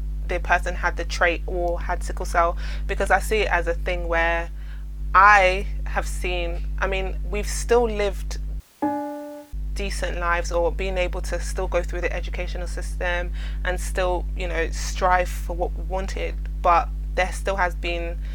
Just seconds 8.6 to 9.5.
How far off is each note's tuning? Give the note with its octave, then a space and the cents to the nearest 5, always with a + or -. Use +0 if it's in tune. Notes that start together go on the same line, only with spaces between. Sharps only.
D4 +0 G#5 +25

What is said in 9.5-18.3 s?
decent lives or being able to still go through the educational system and still, you know, strive for what we wanted. But there still has been